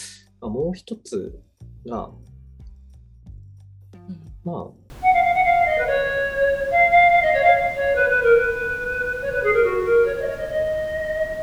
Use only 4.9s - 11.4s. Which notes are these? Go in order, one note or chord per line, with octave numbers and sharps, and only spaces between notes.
F#5
F5
F5
F#5
F5
D#5
B4
C#5
F5
F5
F5
D#5
C#5
F5
C#5
B4
B4
A#4
B4
C#5
B4
G#4
A#4
F#4
A#4
C#5
C#5
D#5
C#5
D#5
D#5